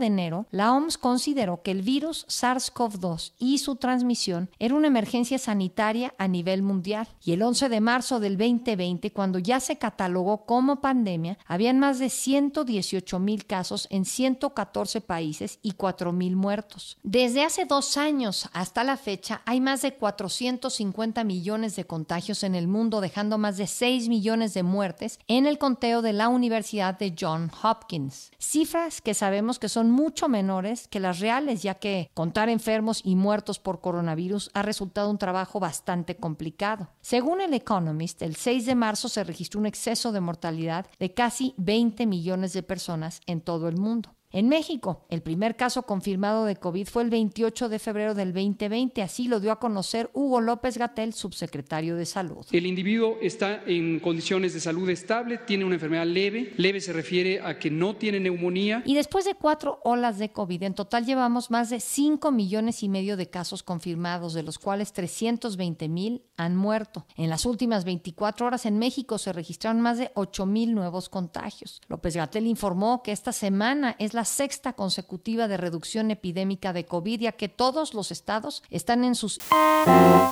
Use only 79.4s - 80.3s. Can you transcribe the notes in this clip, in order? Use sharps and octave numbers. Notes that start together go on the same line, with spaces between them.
D#4 C6
F#2 F3 C4 E5